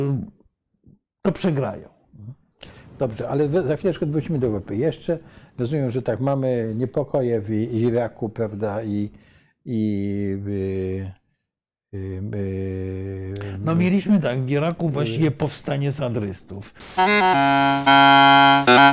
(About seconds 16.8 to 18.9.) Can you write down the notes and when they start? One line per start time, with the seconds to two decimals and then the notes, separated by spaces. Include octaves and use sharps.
16.98 F#3
17.07 G#3
17.21 F#3
17.34 C#3
17.87 C#3
18.67 B2
18.77 C#3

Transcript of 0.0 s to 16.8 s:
y, to przegrają. Dobrze, ale za chwileczkę wrócimy do Europy. Jeszcze rozumiem, że tak, mamy niepokoje w Iraku, prawda, i, i y, y, y, No mieliśmy tak, w Iraku właściwie powstanie sadrystów.